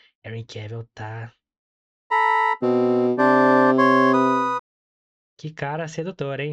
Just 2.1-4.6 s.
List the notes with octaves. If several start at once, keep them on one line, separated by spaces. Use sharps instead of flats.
A4 A#5 B5
B2 C4
C3 D4 C5 D5
C#5 C6
B4 D#6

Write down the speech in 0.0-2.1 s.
Henry Cavill tá.